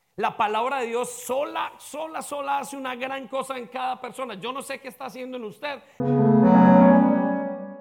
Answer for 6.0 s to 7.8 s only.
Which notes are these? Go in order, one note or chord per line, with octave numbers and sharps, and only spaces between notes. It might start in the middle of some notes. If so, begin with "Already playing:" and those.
Already playing: C#3 B3
A3
F#3 B3
C#4
C#4
C#4
G3
G3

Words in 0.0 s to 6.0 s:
La palabra de Dios sola, sola, sola hace una gran cosa en cada persona. Yo no sé qué está haciendo en usted,